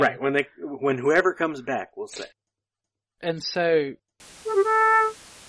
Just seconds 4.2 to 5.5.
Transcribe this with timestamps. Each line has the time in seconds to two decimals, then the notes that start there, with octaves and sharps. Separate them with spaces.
4.45 A4
4.54 G4
4.63 A4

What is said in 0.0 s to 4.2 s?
Right when they when whoever comes back, we'll say. And so